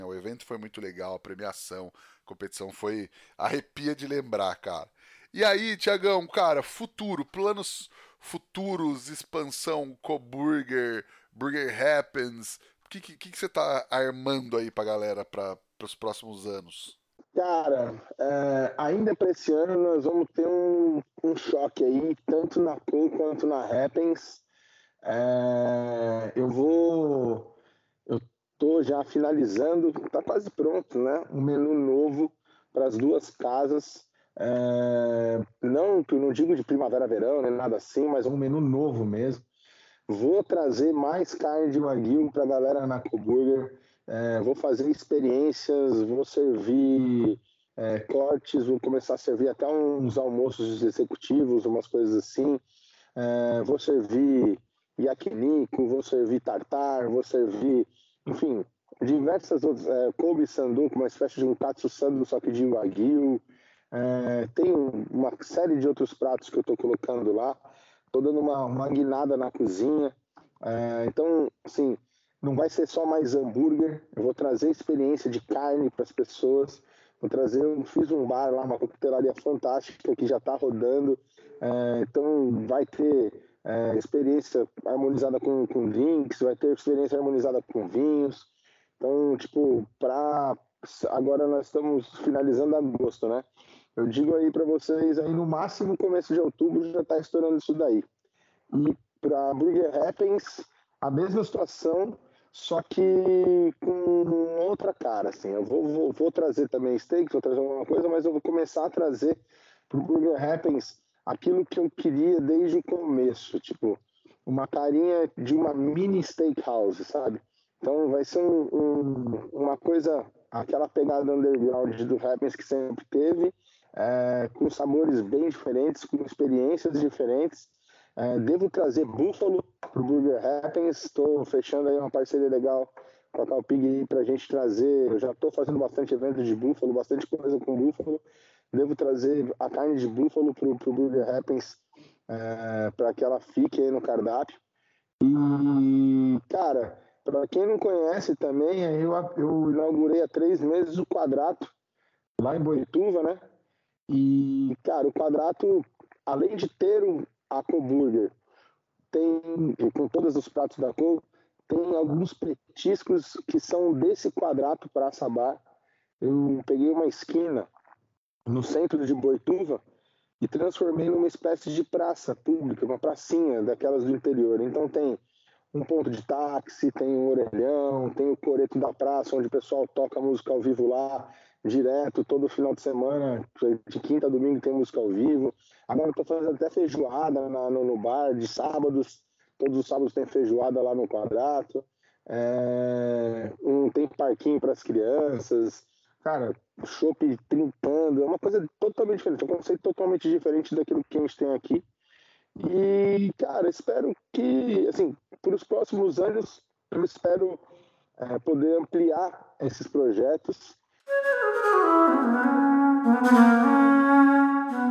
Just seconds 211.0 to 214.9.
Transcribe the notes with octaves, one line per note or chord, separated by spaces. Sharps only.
C#5
C#5
B4
G#4
A#4
G#4
F#4
E4
B3
C#4
A#3
B3
C#4
A#3
B3
B3
A#3
C#4
B3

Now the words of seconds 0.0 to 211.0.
O evento foi muito legal, a premiação, a competição foi. arrepia de lembrar, cara. E aí, Tiagão, cara, futuro, planos futuros, expansão, Coburger, Burger Happens. O que, que, que você tá armando aí pra galera pra, para os próximos anos? Cara, é, ainda para esse ano nós vamos ter um, um, choque aí, tanto na Com quanto na Happens. É, eu vou. Eu tô já finalizando, tá quase pronto, né? Um menu novo para as duas casas. É, não, não digo de primavera-verão, nem nada assim, mas um menu novo mesmo. Vou trazer mais carne de wagyu para a galera na Coburger. É, vou fazer experiências, vou servir é, cortes, vou começar a servir até uns almoços executivos, umas coisas assim. É, vou servir yakiniku, vou servir tartar, vou servir, enfim, diversas outras, é, Kobe Sanduku, uma espécie de um katsu sandu, só que de wagyu. É, tem uma série de outros pratos que eu estou colocando lá. Estou dando uma, uma guinada na cozinha. É, então, assim, não vai ser só mais hambúrguer. Eu vou trazer experiência de carne para as pessoas. Vou trazer, eu fiz um bar lá, uma coquetelaria fantástica que já está rodando. É, então, vai ter é, experiência harmonizada com, com drinks, vai ter experiência harmonizada com vinhos. Então, tipo, para agora nós estamos finalizando agosto, né? Eu digo aí para vocês, aí no máximo começo de outubro já está estourando isso daí. E para Burger Happens, a mesma situação, só que com outra cara, assim. Eu vou, vou, vou trazer também steak, vou trazer alguma coisa, mas eu vou começar a trazer para o Burger Happens aquilo que eu queria desde o começo, tipo, uma carinha de uma mini steakhouse, sabe? Então vai ser um, um, uma coisa, aquela pegada underground do Happens que sempre teve, é, com sabores bem diferentes, com experiências diferentes. É, devo trazer búfalo para o Burger Happens, estou fechando aí uma parceria legal com a Calpig para a gente trazer. Eu já estou fazendo bastante evento de búfalo, bastante coisa com búfalo. Devo trazer a carne de búfalo para o Burger Happens é, para que ela fique aí no cardápio. E, cara, para quem não conhece também, eu, eu inaugurei há três meses o Quadrato, lá em Boituva, né? E, cara, o Quadrato, além de ter um Burger, tem, com todos os pratos da cor, tem alguns petiscos que são desse Quadrato para Sabá. Eu peguei uma esquina no centro de Boituva e transformei numa espécie de praça pública, uma pracinha daquelas do interior. Então tem um ponto de táxi, tem um orelhão, tem o coreto da praça, onde o pessoal toca música ao vivo lá, direto, todo final de semana, de quinta a domingo tem música ao vivo. Agora eu tô fazendo até feijoada na, no, no, bar, de sábados, todos os sábados tem feijoada lá no quadrado. É, um, tem parquinho para as crianças, cara, chopp trincando, é uma coisa totalmente diferente, é um conceito totalmente diferente daquilo que a gente tem aqui. E, cara, espero que, assim, para os próximos anos, eu espero é, poder ampliar esses projetos